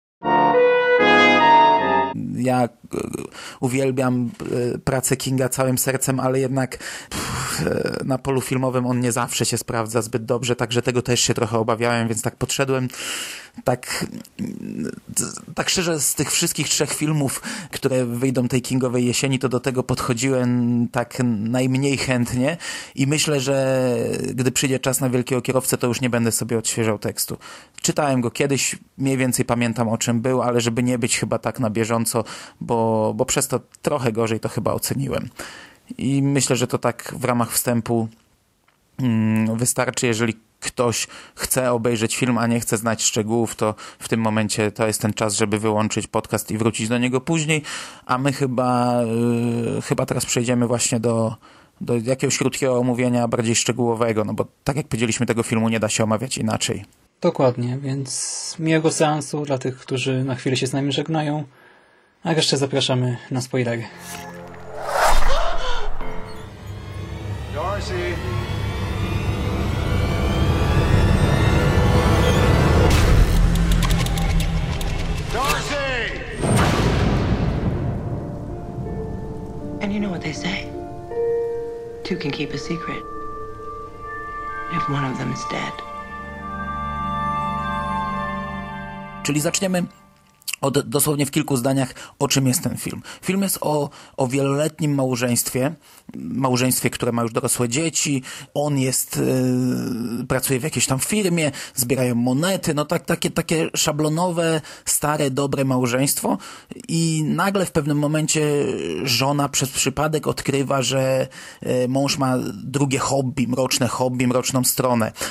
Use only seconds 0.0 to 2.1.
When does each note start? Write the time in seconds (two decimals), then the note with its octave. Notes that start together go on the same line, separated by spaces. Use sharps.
0.23 D2 F3 F4 F#4 A#4 A#5
0.53 B4
0.98 G#2 F3 B3 D#4 G#4
1.39 D3 E4 F#4 A#5
1.78 F#2 G3 C4 G#4 A5 A#5